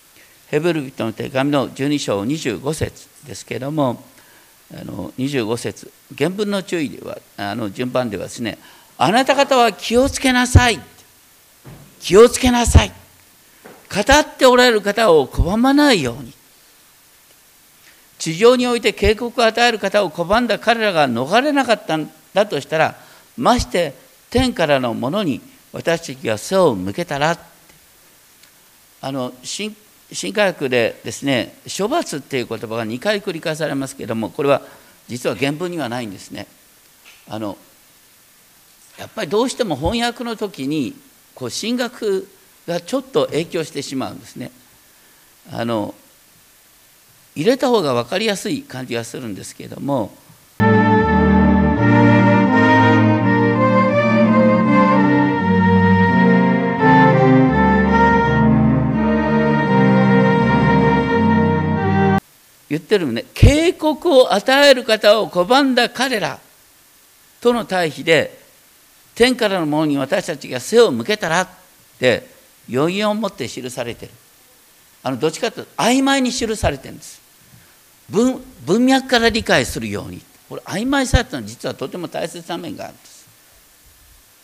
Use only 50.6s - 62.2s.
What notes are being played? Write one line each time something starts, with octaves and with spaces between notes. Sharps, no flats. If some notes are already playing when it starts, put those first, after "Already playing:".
Already playing: A2 G3 D4 A4
D#2 D#3 G3 D4
A#2 G3 D4 A#4
A2 A3 C4 D#4 A#4
A#2 G3 D4 A#4
C5
A#2 F#3 A3 D#4 D5
C5
C3 G3 D4 C5
A#4
G2 F#3 A3
C3 F#3 A#3
C3 D#3 F#3 C4 A4
G4
D2 D3 G3 C4 A4
A#4
D2 C3 D#3 A3
D2 D3 A3 D#4 A#4
C3 D#3 G3 C4
D2 C3 D#3 G3 A#3
F#2 D#3 A3
G2 D#3 G3 G4